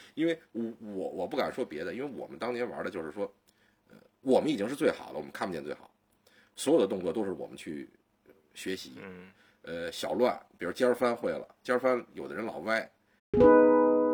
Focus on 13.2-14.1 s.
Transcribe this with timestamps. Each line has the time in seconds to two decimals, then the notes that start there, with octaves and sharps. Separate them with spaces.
13.34 G#4
13.37 B3
13.40 B4
13.44 D#4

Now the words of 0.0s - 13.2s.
因为我我我不敢说别的，因为我们当年玩的就是说，呃，我们已经是最好了，我们看不见最好，所有的动作都是我们去呃学习。嗯，呃，小乱，比如尖儿翻会了，尖儿翻有的人老歪，